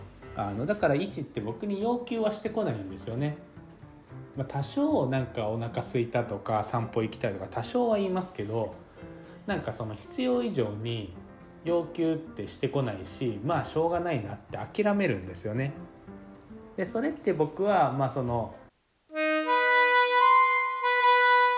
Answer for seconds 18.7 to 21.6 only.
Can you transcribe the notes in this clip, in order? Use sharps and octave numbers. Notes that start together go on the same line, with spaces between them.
D#4
B4
C6
B4
B4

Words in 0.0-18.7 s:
あのだから位置って僕に要求はしてこないんですよね。まあ、多少なんかお腹すいたとか散歩行きたいとか多少は言いますけどなんかその必要以上に要求ってしてこないしまあしょうがないなって諦めるんですよね。でそれって僕はまあその